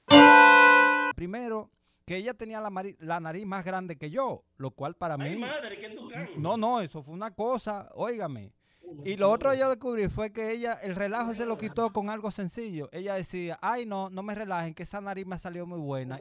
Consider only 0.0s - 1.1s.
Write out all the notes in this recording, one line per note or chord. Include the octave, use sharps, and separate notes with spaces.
D4 B4 C5 F5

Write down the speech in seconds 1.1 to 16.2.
Primero, que ella tenía la, nariz más grande que yo, lo cual para mí... Madre, ¿qué no, no, eso fue una cosa, óigame. Y lo otro que yo descubrí fue que ella, el relajo se lo quitó con algo sencillo. Ella decía, ay no, no me relajen, que esa nariz me salió muy buena.